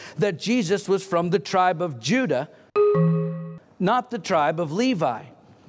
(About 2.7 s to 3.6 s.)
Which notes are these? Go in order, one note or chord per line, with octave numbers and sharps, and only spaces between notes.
G#4
E3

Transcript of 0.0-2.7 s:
that Jesus was from the tribe of Judah,